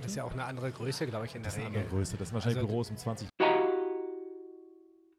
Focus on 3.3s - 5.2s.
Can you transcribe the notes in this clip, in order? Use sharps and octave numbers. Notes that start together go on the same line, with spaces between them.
E4 F#4 G4 D#5 F5 A#5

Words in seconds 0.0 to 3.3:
Das ist ja auch eine andere Größe, glaube ich, in der das Regel. Ist eine andere Größe. Das sind wahrscheinlich also Büros um 20